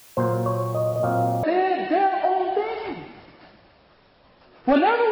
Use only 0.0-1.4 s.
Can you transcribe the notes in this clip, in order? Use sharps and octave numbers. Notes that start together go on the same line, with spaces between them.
A#2 F#3 A#3 C5
C#5
D#5
D#5
A#2 F#3 C4 F5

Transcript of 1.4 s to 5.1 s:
did their own thing. Whenever